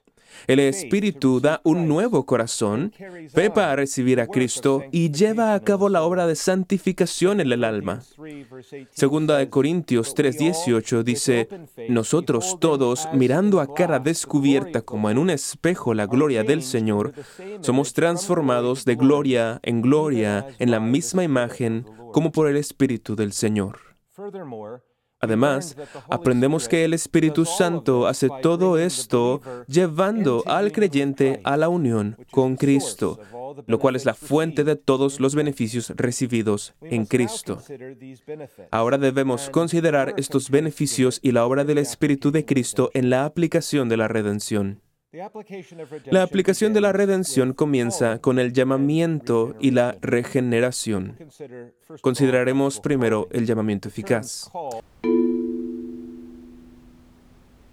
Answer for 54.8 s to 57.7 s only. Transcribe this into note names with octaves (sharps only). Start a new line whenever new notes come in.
B3 E4 F4 A4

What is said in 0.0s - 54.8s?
El Espíritu da un nuevo corazón, prepara a recibir a Cristo y lleva a cabo la obra de santificación en el alma. Segunda de Corintios 3:18 dice, nosotros todos, mirando a cara descubierta como en un espejo la gloria del Señor, somos transformados de gloria en gloria en la misma imagen como por el Espíritu del Señor. Además, aprendemos que el Espíritu Santo hace todo esto llevando al creyente a la unión con Cristo, lo cual es la fuente de todos los beneficios recibidos en Cristo. Ahora debemos considerar estos beneficios y la obra del Espíritu de Cristo en la aplicación de la redención. La aplicación de la redención comienza con el llamamiento y la regeneración. Consideraremos primero el llamamiento eficaz.